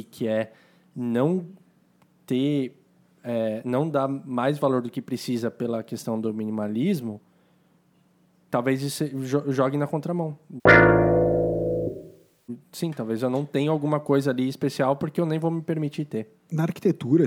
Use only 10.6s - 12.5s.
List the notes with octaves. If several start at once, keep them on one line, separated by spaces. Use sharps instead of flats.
A1 B3 C#4 D4 F4 A#4